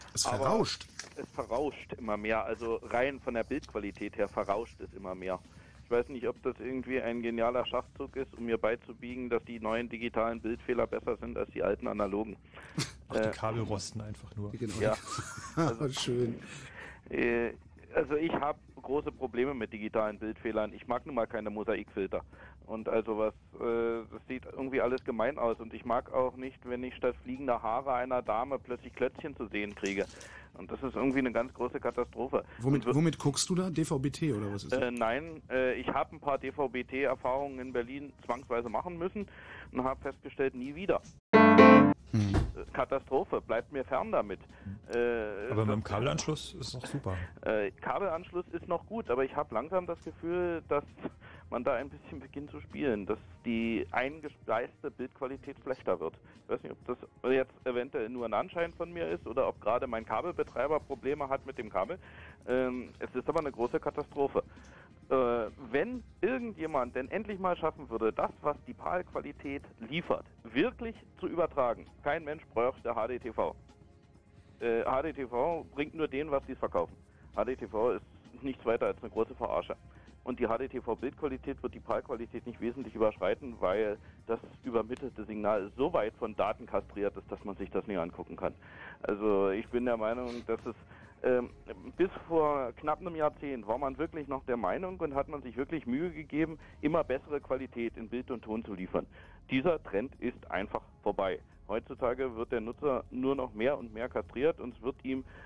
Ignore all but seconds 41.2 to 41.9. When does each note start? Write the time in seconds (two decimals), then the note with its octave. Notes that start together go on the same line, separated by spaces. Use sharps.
41.33 G2 A3
41.58 A3 C4
41.70 D3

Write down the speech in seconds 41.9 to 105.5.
Hm. Katastrophe, bleibt mir fern damit. Äh, Aber mit dem Kabelanschluss ist doch super. Äh, Kabelanschluss ist noch gut, aber ich habe langsam das Gefühl, dass man da ein bisschen beginnt zu spielen, dass die eingespeiste Bildqualität schlechter wird. Ich weiß nicht, ob das jetzt eventuell nur ein Anschein von mir ist oder ob gerade mein Kabelbetreiber Probleme hat mit dem Kabel. Ähm, es ist aber eine große Katastrophe. Äh, wenn irgendjemand denn endlich mal schaffen würde, das, was die PAL-Qualität liefert, wirklich zu übertragen, kein Mensch bräuchte HDTV. Äh, HDTV bringt nur denen, was sie verkaufen. HDTV ist nichts weiter als eine große Verarsche. Und die HDTV-Bildqualität wird die PAL-Qualität nicht wesentlich überschreiten, weil das übermittelte Signal so weit von Daten kastriert ist, dass man sich das nicht angucken kann. Also ich bin der Meinung, dass es ähm, bis vor knapp einem Jahrzehnt war man wirklich noch der Meinung und hat man sich wirklich Mühe gegeben, immer bessere Qualität in Bild und Ton zu liefern. Dieser Trend ist einfach vorbei. Heutzutage wird der Nutzer nur noch mehr und mehr kastriert und es wird ihm